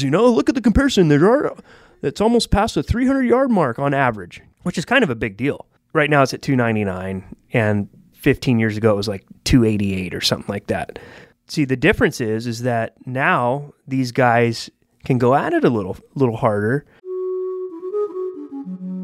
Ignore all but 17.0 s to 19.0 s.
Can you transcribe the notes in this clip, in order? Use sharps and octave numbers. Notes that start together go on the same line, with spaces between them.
F#4
E4
F#4
G#4
E4
F#4
D4
C#4
F#3
F#3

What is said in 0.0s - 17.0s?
You know, look at the comparison. There are it's almost past the 300 yard mark on average, which is kind of a big deal. Right now it's at 299, and 15 years ago it was like 288 or something like that. See, the difference is is that now these guys can go at it a little little harder